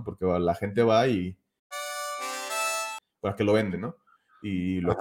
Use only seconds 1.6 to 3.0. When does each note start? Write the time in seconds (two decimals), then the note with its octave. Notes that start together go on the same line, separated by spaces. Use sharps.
1.72 D5 F#5
2.20 C4 D4 G4
2.50 E5 A5